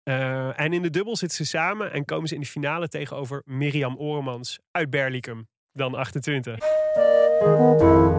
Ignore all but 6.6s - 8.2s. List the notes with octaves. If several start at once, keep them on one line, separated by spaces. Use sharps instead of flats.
D#5
A#3 D5
D#3 G#3 G#4
B3
G#1 F2 E4 C#7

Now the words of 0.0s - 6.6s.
Uh, en in de dubbel zitten ze samen en komen ze in de finale tegenover Mirjam Oremans uit Berlicum, dan 28.